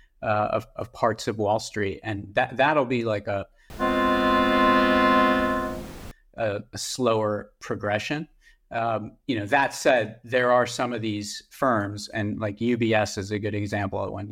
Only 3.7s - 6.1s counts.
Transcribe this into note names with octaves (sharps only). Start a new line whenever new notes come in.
B2 F3 G#3 B3 C4 F4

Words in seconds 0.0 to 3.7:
uh, of, of parts of Wall Street, and that that'll be like a